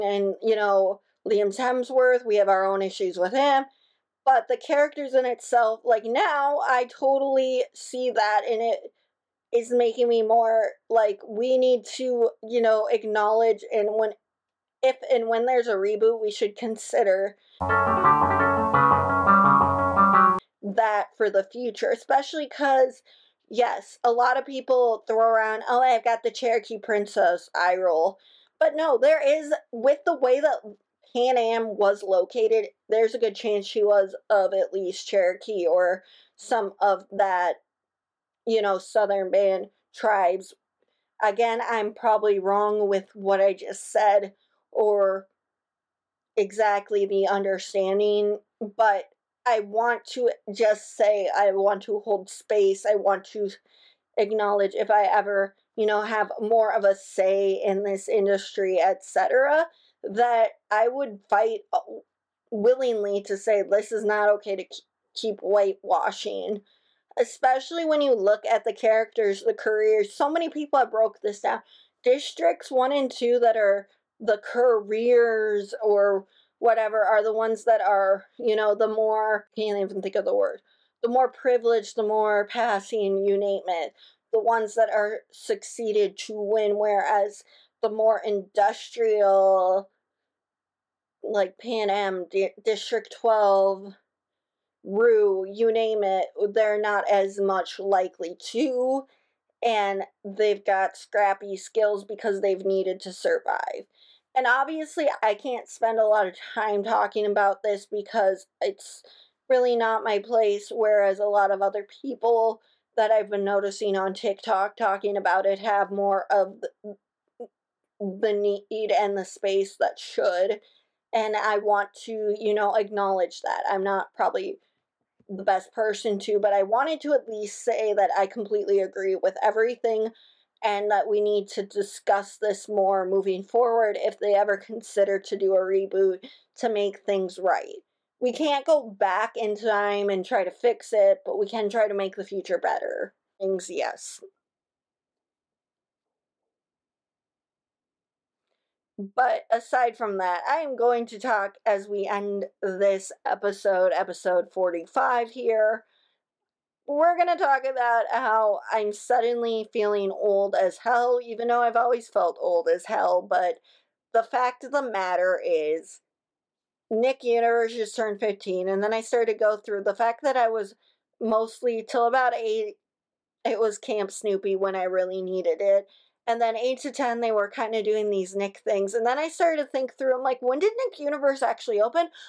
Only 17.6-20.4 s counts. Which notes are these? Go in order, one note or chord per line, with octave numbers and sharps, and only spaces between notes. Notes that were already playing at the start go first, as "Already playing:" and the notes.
Already playing: F#2
C#4 A4
A3 G4
F#4
D3 G4
F#2
G4
C#4 A4
A3
C#3 B4
F#2
C#4
G3
C#3
F#2
C#4
G3
F#3 G4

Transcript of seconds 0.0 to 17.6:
And, you know, Liam Hemsworth, we have our own issues with him. But the characters in itself, like now, I totally see that and it is making me more like we need to, you know, acknowledge and when if and when there's a reboot, we should consider